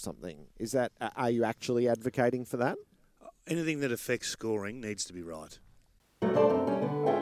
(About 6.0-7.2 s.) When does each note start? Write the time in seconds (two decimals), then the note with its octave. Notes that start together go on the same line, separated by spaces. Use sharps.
6.22 G2 F#3 A3
6.34 G2 G3 C5 D5 A5
6.49 F#2 C4
6.67 G3 C#4
6.82 D3 B3
7.06 G#2 C#4 F4 G#4 E5 G5